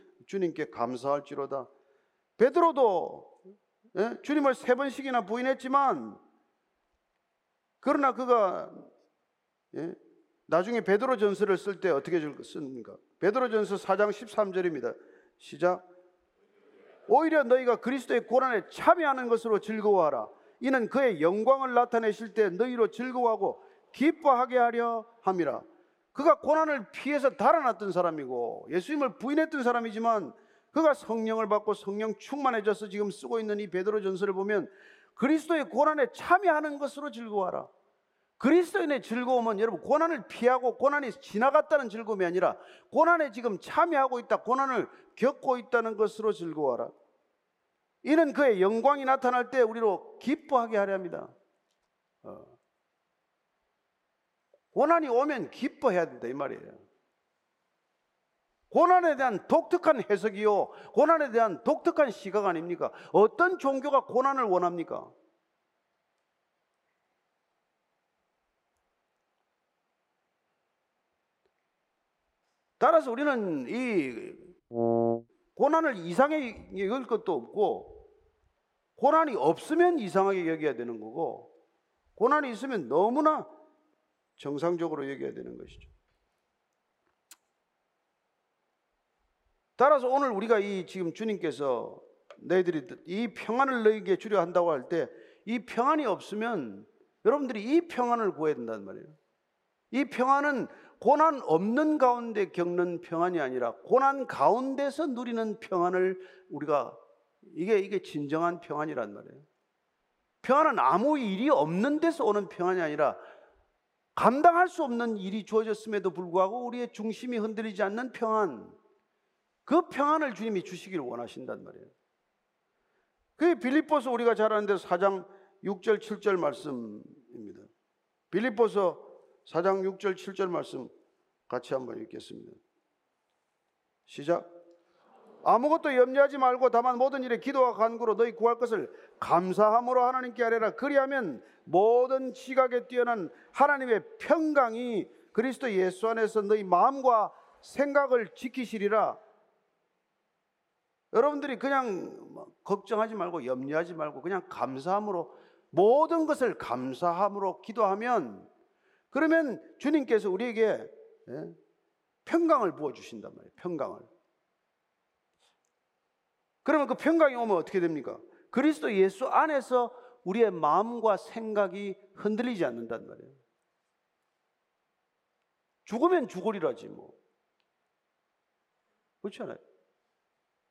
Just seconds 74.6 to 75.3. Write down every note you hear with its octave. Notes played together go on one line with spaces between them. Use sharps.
A#2